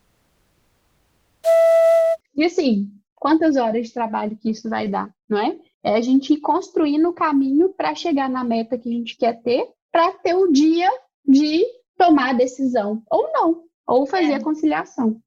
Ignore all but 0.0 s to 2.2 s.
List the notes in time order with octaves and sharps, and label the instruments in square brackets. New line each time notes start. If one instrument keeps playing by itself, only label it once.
[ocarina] E5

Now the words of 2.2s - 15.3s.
E assim, quantas horas de trabalho que isso vai dar, não é? É a gente ir construindo o caminho para chegar na meta que a gente quer ter, para ter o dia de tomar a decisão, ou não, ou fazer é. a conciliação.